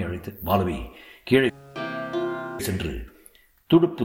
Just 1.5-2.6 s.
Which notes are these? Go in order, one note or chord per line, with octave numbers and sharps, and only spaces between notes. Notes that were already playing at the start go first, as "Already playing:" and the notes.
Already playing: C#3
C3 E3 A#3 G4
F4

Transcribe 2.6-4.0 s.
சென்று துடுப்பு